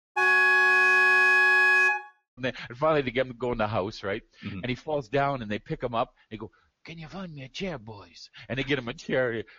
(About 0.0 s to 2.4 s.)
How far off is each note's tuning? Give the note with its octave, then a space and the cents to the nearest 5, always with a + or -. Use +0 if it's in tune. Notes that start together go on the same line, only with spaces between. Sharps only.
F#4 +0 G#5 +20